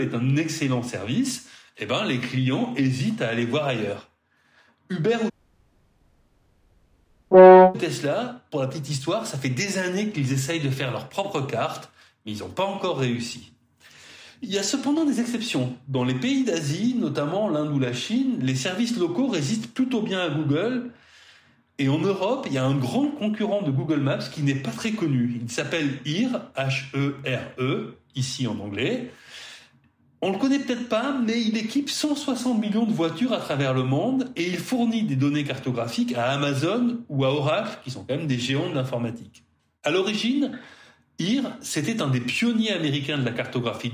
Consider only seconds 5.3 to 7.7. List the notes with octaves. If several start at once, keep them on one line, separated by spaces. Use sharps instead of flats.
F#3